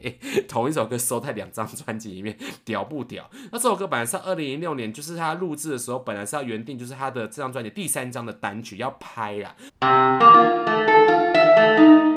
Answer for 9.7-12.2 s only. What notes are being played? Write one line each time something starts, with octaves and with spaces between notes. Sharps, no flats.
C3
A#3
F4
A3
A4
F4
E5
A3
D#4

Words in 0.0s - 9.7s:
诶，同一首歌收在两张专辑里面，屌不屌？那这首歌本来是二零零六年，就是他录制的时候，本来是要原定就是他的这张专辑第三张的单曲要拍啦。